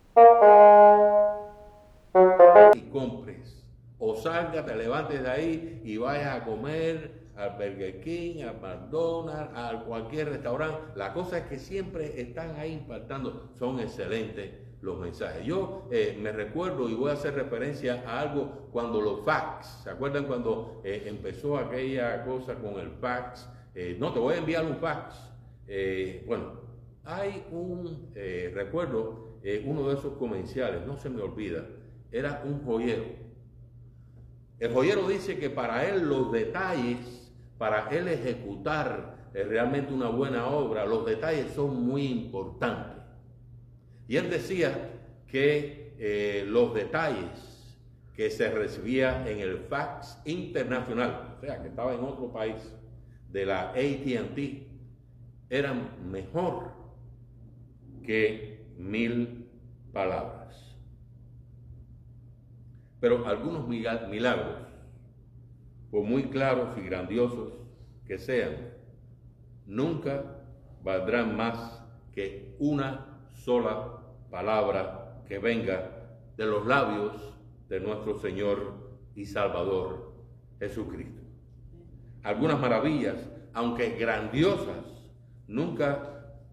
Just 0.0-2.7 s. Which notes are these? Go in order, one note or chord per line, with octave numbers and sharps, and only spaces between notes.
A#3
G#3
F#3
F3
G#3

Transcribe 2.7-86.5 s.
y compres. O salga, te levantes de ahí y vayas a comer al Burger King, al McDonald's, a cualquier restaurante. La cosa es que siempre están ahí impactando. Son excelentes los mensajes. Yo eh, me recuerdo y voy a hacer referencia a algo cuando los fax, ¿se acuerdan cuando eh, empezó aquella cosa con el fax? Eh, no, te voy a enviar un fax. bueno, hay un, recuerdo, uno de esos comerciales, no se me olvida, era un joyero. El joyero dice que para él los detalles, para él ejecutar eh, realmente una buena obra, los detalles son muy importantes. Y él decía que los detalles que se recibía en el fax internacional, o sea, que estaba en otro país, de la ATT, eran mejor que mil palabras. Pero algunos milagros, por muy claros y grandiosos que sean, nunca valdrán más que una sola palabra que venga de los labios de nuestro Señor y Salvador Jesucristo. Algunas maravillas, aunque grandiosas, nunca